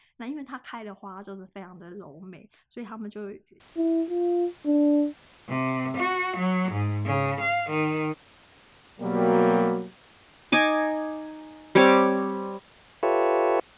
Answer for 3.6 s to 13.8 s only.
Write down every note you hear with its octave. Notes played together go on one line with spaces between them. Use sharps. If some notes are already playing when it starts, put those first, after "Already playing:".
E4
F4
D4
C3
F#4
F#3
G#2
C#3
F5
D#3
B2 F#3 G3 A#3
D#4 G#5 D6
G3 C4 C#5 D6
F4 G4 A4 B4 C#5 E5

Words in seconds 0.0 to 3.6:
那因为它开的花就是非常的柔美，所以他们就